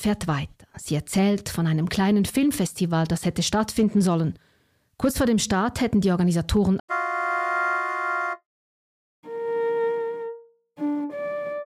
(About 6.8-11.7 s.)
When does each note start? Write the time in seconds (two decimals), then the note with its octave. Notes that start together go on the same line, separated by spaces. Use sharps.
6.90 F4 F#4 D#5 F5
9.29 A#4
10.78 D4
11.13 D5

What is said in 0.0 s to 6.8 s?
fährt weiter. Sie erzählt von einem kleinen Filmfestival, das hätte stattfinden sollen. Kurz vor dem Start hätten die Organisatoren